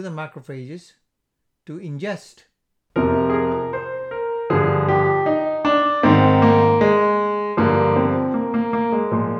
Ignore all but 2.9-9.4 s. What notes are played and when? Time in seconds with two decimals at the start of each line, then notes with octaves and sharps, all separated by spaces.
2.96 F2 C3 F3 A#4
3.30 G#4
3.34 A#4
3.73 C5
4.11 A#4
4.50 G2 D3 F3 G#4
4.89 G4
5.26 D#4
5.65 D4
6.03 G#2 D#3 C4
6.42 A#3
6.81 G#3
7.57 G2 D3 F3 A#3
7.96 C4
8.34 A#3
8.54 A#3
8.73 A#3
8.92 G#3
9.11 A#2 F3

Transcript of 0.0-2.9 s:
the macrophages to ingest